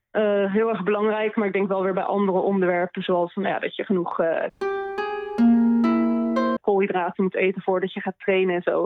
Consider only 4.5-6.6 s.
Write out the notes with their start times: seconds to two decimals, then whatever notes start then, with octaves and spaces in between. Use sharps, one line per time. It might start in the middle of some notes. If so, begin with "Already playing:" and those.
4.61 G4
4.98 G#4
5.38 A#3
5.84 E4
6.36 C5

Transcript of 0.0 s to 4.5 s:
Eh, heel erg belangrijk. Maar ik denk wel weer bij andere onderwerpen, zoals nou ja, dat je genoeg eh,